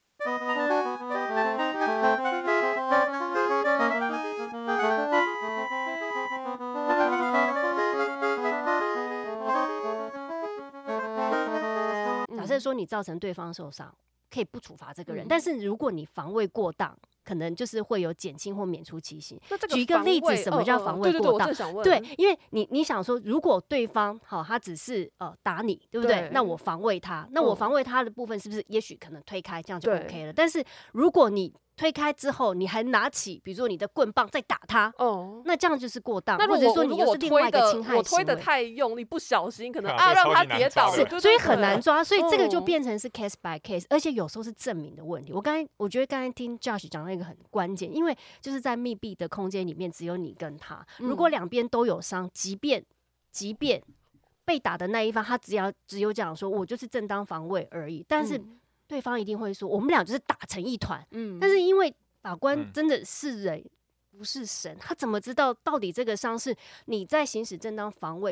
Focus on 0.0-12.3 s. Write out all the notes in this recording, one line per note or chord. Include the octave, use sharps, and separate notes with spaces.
D5
B3 D#5
B3
A#5
D4 A5
F#4 G#5
B3
B3
D5
G4 D#5
A3
A5
C4
D#4 A#5
G4
G#5
A3
C4 G5
C4
F#5
F4
G#4 E5
C4
C4
C#4 D5
C#4
C#5
F4
G#4 C5
C#4 C#5
C#4 D5
A#3 D#5
E5
A#3
G5
D#4 G#5
G#4
A#3
A#3
G#4 G5
A3 F#5
G5
D4
F4 B5
G#4
A3
C4
C4
E4
G#4
C4
C4
B3
B3
D4
F4 A5
G5
B3
F#5
B3 F5
C#4 E5
C#4 C#5
D5
F4
G#4 D#5
C#4
F5
C#4
G#4 F5
B3
E5
D4
F4 D#5
G#4
B3
G#4
A3
C4
C5
D#4 C#5
G#4
A3
C#4
C#4
E4
G#4
C#4
C#4
A3 C#5
C5
A3
C4 A4
D#4 A#4
A3
D#5
A3
G#4
G#3
B3